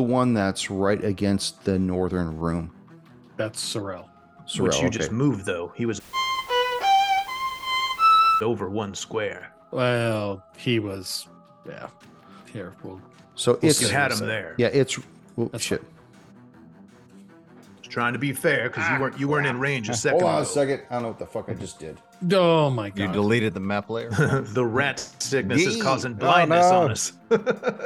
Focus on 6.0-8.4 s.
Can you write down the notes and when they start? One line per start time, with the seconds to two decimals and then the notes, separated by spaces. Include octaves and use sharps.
6.14 C6
6.50 B4
6.82 G5
7.29 C6
7.63 C6
8.00 E6